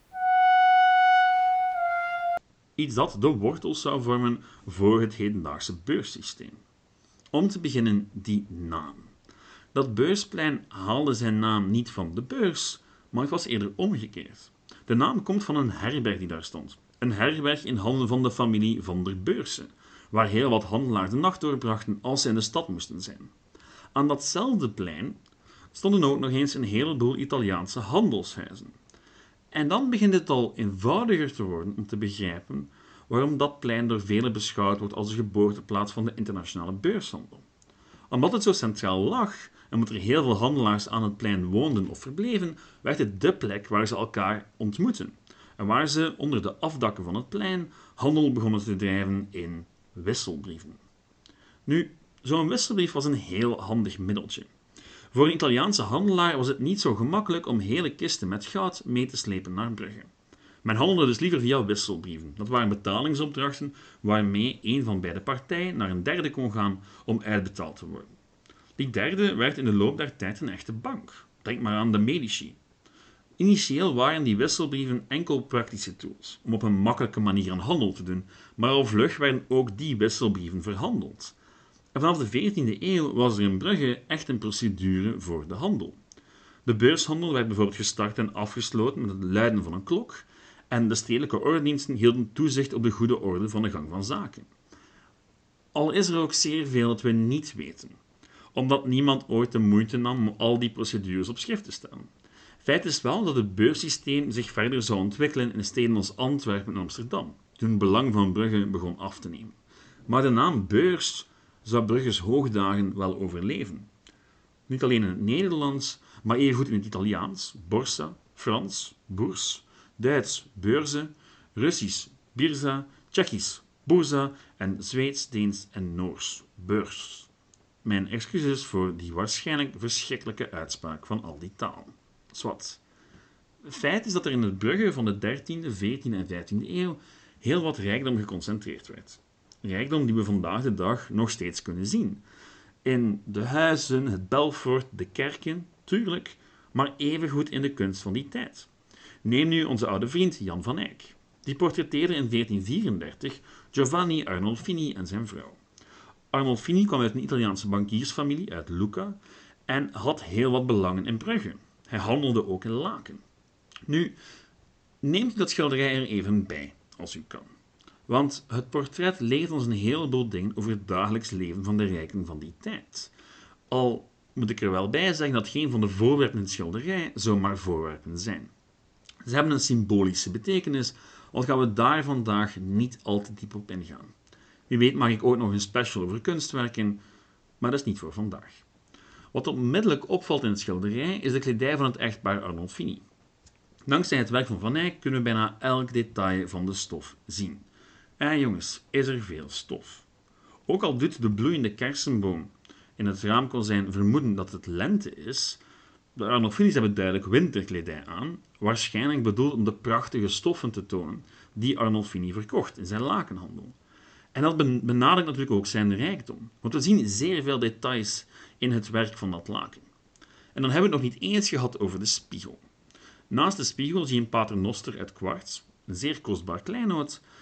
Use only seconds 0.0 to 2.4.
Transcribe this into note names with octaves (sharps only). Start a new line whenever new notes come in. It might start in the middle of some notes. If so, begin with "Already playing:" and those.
F#5
F5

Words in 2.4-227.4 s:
iets dat de wortels zou vormen voor het hedendaagse beurssysteem. Om te beginnen die naam. Dat beursplein haalde zijn naam niet van de beurs, maar het was eerder omgekeerd. De naam komt van een herberg die daar stond. Een herberg in handen van de familie van der Beursen, waar heel wat handelaars de nacht doorbrachten als ze in de stad moesten zijn. Aan datzelfde plein stonden ook nog eens een heleboel Italiaanse handelshuizen. En dan begint het al eenvoudiger te worden om te begrijpen waarom dat plein door velen beschouwd wordt als de geboorteplaats van de internationale beurshandel. Omdat het zo centraal lag en omdat er heel veel handelaars aan het plein woonden of verbleven, werd het de plek waar ze elkaar ontmoetten en waar ze onder de afdakken van het plein handel begonnen te drijven in wisselbrieven. Nu, zo'n wisselbrief was een heel handig middeltje. Voor een Italiaanse handelaar was het niet zo gemakkelijk om hele kisten met goud mee te slepen naar Brugge. Men handelde dus liever via wisselbrieven. Dat waren betalingsopdrachten waarmee een van beide partijen naar een derde kon gaan om uitbetaald te worden. Die derde werd in de loop der tijd een echte bank. Denk maar aan de Medici. Initieel waren die wisselbrieven enkel praktische tools om op een makkelijke manier een handel te doen, maar al vlug werden ook die wisselbrieven verhandeld. En vanaf de 14e eeuw was er in Brugge echt een procedure voor de handel. De beurshandel werd bijvoorbeeld gestart en afgesloten met het luiden van een klok, en de stedelijke ordendiensten hielden toezicht op de goede orde van de gang van zaken. Al is er ook zeer veel dat we niet weten, omdat niemand ooit de moeite nam om al die procedures op schrift te stellen. Feit is wel dat het beurssysteem zich verder zou ontwikkelen in steden als Antwerpen en Amsterdam, toen belang van Brugge begon af te nemen. Maar de naam beurs zou Brugge's hoogdagen wel overleven. Niet alleen in het Nederlands, maar evengoed in het Italiaans, borsa, Frans, boers, Duits, beurze, Russisch, birza, Tsjechisch, burza en Zweeds, Deens en Noors, beurs. Mijn excuses voor die waarschijnlijk verschrikkelijke uitspraak van al die talen. Zwat. Feit is dat er in het Brugge van de 13e, 14e en 15e eeuw heel wat rijkdom geconcentreerd werd. Rijkdom die we vandaag de dag nog steeds kunnen zien. In de huizen, het Belfort, de kerken, tuurlijk, maar evengoed in de kunst van die tijd. Neem nu onze oude vriend Jan van Eyck. Die portretteerde in 1434 Giovanni Arnolfini en zijn vrouw. Arnolfini kwam uit een Italiaanse bankiersfamilie uit Lucca en had heel wat belangen in Brugge. Hij handelde ook in laken. Nu, neemt dat schilderij er even bij, als u kan. Want het portret leert ons een heleboel dingen over het dagelijks leven van de rijken van die tijd. Al moet ik er wel bij zeggen dat geen van de voorwerpen in het schilderij zomaar voorwerpen zijn. Ze hebben een symbolische betekenis, al gaan we daar vandaag niet al te diep op ingaan. Wie weet maak ik ook nog een special over kunstwerken, maar dat is niet voor vandaag. Wat onmiddellijk opvalt in het schilderij is de kledij van het echtpaar Arnolfini. Dankzij het werk van Van Eyck kunnen we bijna elk detail van de stof zien. En jongens, is er veel stof. Ook al doet de bloeiende kersenboom in het raamkozijn vermoeden dat het lente is, de Arnolfinis hebben duidelijk winterkledij aan, waarschijnlijk bedoeld om de prachtige stoffen te tonen die Arnolfini verkocht in zijn lakenhandel. En dat benadrukt natuurlijk ook zijn rijkdom, want we zien zeer veel details in het werk van dat laken. En dan hebben we het nog niet eens gehad over de spiegel. Naast de spiegel zie je een paternoster uit kwarts, een zeer kostbaar kleinood,